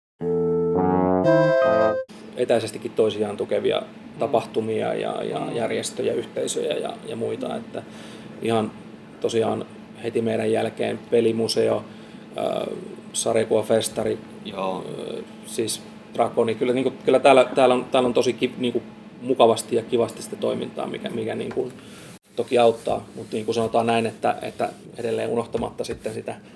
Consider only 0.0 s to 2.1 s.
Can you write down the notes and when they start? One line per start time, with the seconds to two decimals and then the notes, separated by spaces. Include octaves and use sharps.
0.21 E2 A4
0.74 F#2
1.24 D#3 E4 C5 E5
1.62 F2 A2 D#5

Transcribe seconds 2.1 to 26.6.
etäisestikin toisiaan tukevia tapahtumia ja, ja järjestöjä, yhteisöjä ja, ja muita. Että ihan tosiaan heti meidän jälkeen pelimuseo, äh, sarjakuvafestari, Joo. äh, siis Drakoni. Kyllä, niin kuin, kyllä täällä, täällä, on, täällä on tosi ki, niin kuin, mukavasti ja kivasti sitä toimintaa, mikä, mikä niin kuin, toki auttaa, mutta niin kuin sanotaan näin, että, että edelleen unohtamatta sitten sitä,